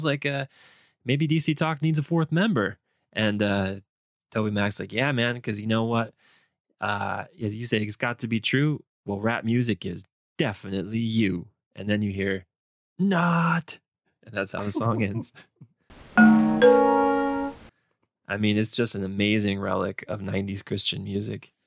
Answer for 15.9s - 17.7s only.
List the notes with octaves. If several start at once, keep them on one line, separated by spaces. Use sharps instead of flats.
D#3 F#3 A3
C#4 A#4 B4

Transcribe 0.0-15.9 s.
like uh, maybe DC Talk needs a fourth member." And uh, Toby Mac's like, yeah, man, because you know what? Uh, as you say, it's got to be true. Well, rap music is definitely you. And then you hear, not. And that's how the song ends.